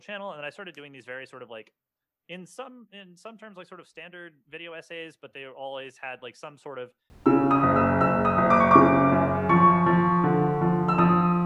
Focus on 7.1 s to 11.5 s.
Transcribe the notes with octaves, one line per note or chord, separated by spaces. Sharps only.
C#3 E6
D#6
F#1
E6
F#1 E6
D#6
F#1
D6
C#6
C#3 D6
F#2
F3 C#6
F3
D3
F3
E6
F3 D#6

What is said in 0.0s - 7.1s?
channel, and then I started doing these very sort of like in some in some terms like sort of standard video essays, but they always had like some sort of